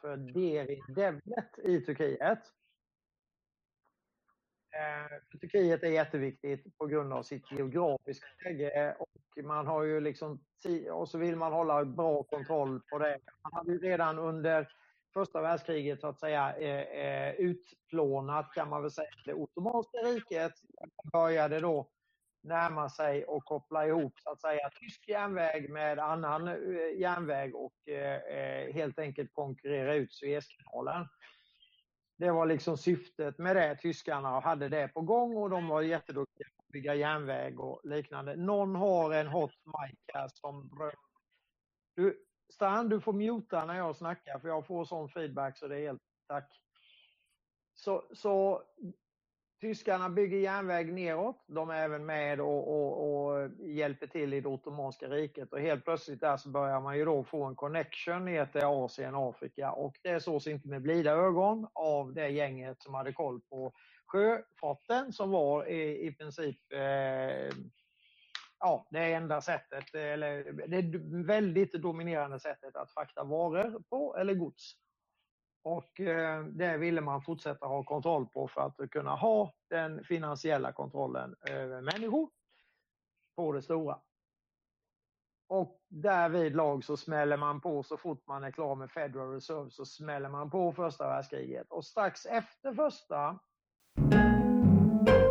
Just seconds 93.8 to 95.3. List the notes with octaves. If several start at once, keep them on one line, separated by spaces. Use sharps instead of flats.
D2 C3
B1 G#3 A#3
B3
G2 E3 G3
A3
F#1 F#2 A#4 C5 C6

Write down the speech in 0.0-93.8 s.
för Derin Devlet i Turkiet. Eh, för Turkiet är jätteviktigt på grund av sitt geografiska läge och man har ju liksom och så vill man hålla bra kontroll på det. Man hade ju redan under första världskriget så att säga eh, eh, utplånat kan man väl säga det ottomanska riket. Man började då närma sig och koppla ihop så att säga tysk järnväg med annan eh, järnväg och eh, eh, helt enkelt konkurrera ut Suezkanalen. Det var liksom syftet med det. Tyskarna hade det på gång och de var jätteduktiga på att bygga järnväg och liknande. Någon har en hot mic här som rör. Du, Stan, du får muta när jag snackar för jag får sån feedback så det är helt tack. Så, så tyskarna bygger järnväg neråt. De är även med och, och, och hjälper till i det ottomanska riket och helt plötsligt där så börjar man ju då få en connection ner till Asien, Afrika och det sågs inte med blida ögon av det gänget som hade koll på sjöfarten som var i, i princip eh, ja, det enda sättet, eller det väldigt dominerande sättet att frakta varor på eller gods. Och eh, det ville man fortsätta ha kontroll på för att kunna ha den finansiella kontrollen över människor på det stora. Och därvid lag så smäller man på så fort man är klar med Federal Reserve så smäller man på första världskriget. Och strax efter första